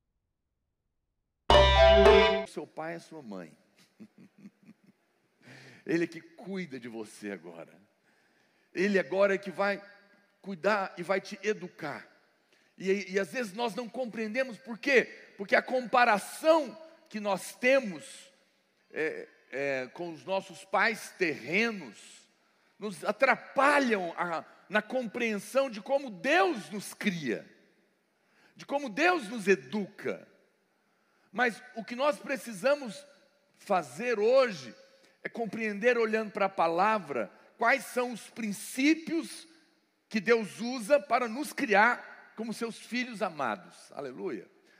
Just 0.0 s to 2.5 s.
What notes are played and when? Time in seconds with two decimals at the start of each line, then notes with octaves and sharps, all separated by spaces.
1.50 C2 G3 D5 A#5
1.76 E5 G5
2.05 G#4 A4